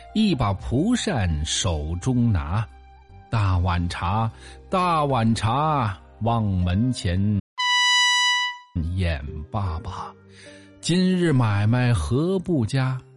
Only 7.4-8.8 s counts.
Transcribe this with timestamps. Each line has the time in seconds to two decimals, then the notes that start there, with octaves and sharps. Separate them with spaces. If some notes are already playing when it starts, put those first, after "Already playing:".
7.59 B5